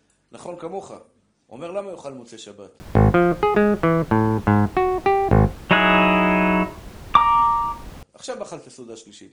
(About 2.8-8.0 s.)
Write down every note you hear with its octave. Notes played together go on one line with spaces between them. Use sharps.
G#1
F3
G#4
G#3
E3
A2
G#2
F#4
G4
G#1
F#3 D#4 E4 G#4 F#6
A#5 D6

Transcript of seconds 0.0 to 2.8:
נכון כמוך, אומר למה יאכל מוצאי שבת?